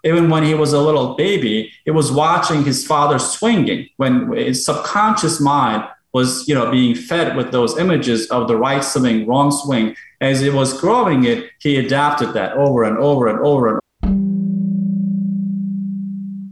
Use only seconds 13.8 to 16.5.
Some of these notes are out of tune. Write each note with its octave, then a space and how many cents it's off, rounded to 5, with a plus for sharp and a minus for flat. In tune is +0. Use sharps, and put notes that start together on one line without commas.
E3 +35 G3 +0